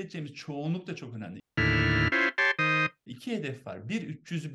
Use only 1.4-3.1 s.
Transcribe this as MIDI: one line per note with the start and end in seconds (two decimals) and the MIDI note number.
1.57 2.08 39
1.57 2.08 45
1.57 2.08 50
1.57 2.08 64
1.57 2.08 89
2.12 2.29 61
2.12 2.29 64
2.12 2.29 65
2.12 2.29 72
2.38 2.51 67
2.38 2.51 73
2.38 2.51 81
2.38 2.51 84
2.59 2.86 51
2.59 2.86 72
2.59 2.86 87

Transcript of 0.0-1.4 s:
edeceğimiz çoğunluk da çok önemli.